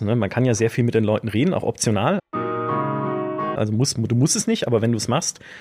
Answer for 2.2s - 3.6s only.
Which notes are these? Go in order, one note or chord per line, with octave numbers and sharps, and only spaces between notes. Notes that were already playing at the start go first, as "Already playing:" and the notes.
A#2 F#3 D#4 D#6
C#3 G#3 D#4 F#4 C#6
F#3 D#4 F#4
D#3 G#3 D#4 F#4 C#6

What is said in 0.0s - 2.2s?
Ne? Man kann ja sehr viel mit den Leuten reden, auch optional.